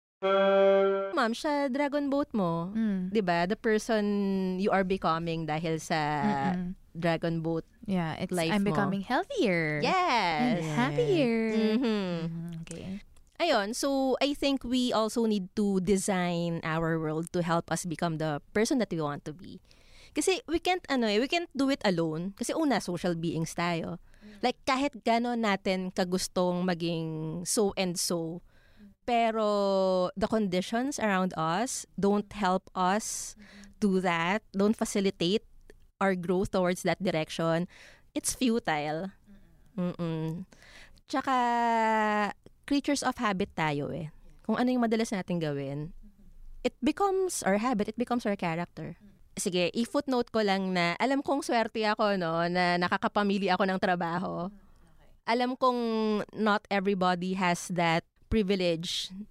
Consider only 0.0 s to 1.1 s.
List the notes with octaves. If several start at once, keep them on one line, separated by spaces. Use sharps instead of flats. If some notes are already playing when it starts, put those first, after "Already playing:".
G3